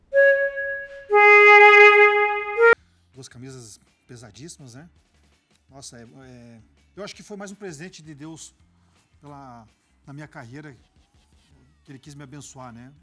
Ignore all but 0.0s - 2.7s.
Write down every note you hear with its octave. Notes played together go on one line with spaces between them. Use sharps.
C#5
G#4
A#4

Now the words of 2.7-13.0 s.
duas camisas pesadíssimas, né? Nossa, é, é- eu acho que foi mais um presente de Deus pela, na minha carreira, que Ele quis me abençoar, né?